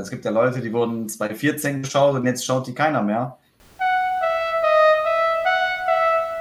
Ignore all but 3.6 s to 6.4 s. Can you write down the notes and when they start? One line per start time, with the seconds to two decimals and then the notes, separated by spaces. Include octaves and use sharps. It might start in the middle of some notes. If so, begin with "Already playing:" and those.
3.80 F#5
4.22 E5
4.63 D#5
5.05 E5
5.46 F#5
5.88 E5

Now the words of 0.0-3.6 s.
Es gibt ja Leute, die wurden 2014 geschaut und jetzt schaut die keiner mehr.